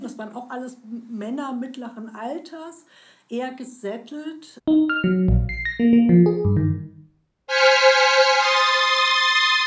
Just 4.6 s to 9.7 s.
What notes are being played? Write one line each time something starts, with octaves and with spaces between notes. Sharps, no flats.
D#4
F6
F#3
A#1
C7
A#6
A#3
A#3
F3
G#4
G2
D#3
C5 G#5 F6 B6 C#7
C6 D#6 A6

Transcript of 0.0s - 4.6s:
Das waren auch alles Männer mittleren Alters, eher gesettelt.